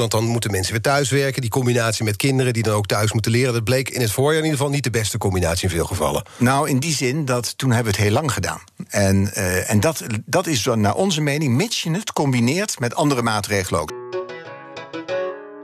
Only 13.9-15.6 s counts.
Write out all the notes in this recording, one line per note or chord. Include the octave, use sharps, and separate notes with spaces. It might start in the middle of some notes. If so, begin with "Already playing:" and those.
Already playing: B2
F#3 F#4
E3 E4
C#3 E3 G#3
E3 E4
E3 E4
D3 F#3 G#3 F#4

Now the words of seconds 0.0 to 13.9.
Want dan moeten mensen weer thuiswerken. Die combinatie met kinderen die dan ook thuis moeten leren. Dat bleek in het voorjaar in ieder geval niet de beste combinatie in veel gevallen. Nou, in die zin dat toen hebben we het heel lang gedaan. En, uh, en dat, dat is dan naar onze mening, mits je het combineert met andere maatregelen ook.